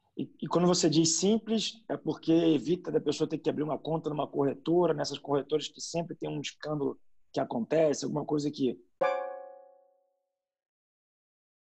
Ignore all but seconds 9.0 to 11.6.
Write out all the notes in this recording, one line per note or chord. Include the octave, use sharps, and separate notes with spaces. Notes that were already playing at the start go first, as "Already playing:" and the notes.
C5 C#5 F#5 G#5 D6